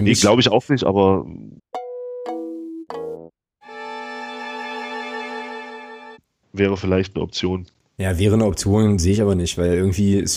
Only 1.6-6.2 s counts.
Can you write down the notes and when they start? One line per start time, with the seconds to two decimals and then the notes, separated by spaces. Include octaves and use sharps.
1.74 B4 F5 F#5
2.26 A#3 E4 F#5
2.90 E2 B3 C#4 A#4
3.67 B3 A4 D5 G#5 A5